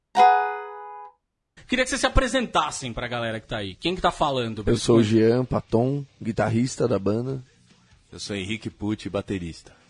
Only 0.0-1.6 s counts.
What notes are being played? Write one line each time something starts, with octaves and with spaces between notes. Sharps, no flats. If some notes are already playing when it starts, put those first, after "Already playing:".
G#4 B4 F#5 A#5